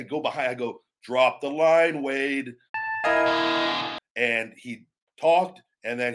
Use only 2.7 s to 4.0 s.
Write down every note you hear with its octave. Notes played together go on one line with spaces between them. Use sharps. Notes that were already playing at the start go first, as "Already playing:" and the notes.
A5
E4 A#4 D#5 F5 G#5
B2 D3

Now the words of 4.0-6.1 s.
and he talked, and then